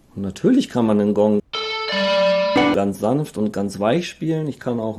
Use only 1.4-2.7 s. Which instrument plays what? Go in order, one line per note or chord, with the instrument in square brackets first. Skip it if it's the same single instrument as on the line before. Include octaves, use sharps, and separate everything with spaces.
[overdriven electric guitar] A4
D5 B5
[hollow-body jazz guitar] D4 B4 F#5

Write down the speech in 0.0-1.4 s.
Und natürlich kann man den Gong